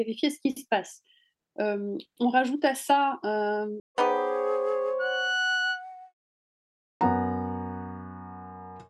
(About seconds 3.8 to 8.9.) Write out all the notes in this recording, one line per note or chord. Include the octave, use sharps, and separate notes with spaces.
B3 D#4 G4 G#4 C5 C#5
F#5 F#6
F#2 B3 F#5 A#5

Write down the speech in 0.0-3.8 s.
vérifier ce qui se passe. Euh, on rajoute à ça euh,